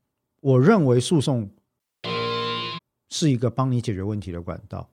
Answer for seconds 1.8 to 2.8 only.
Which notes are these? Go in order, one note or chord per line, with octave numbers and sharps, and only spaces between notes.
A#1 E3 A#4 C6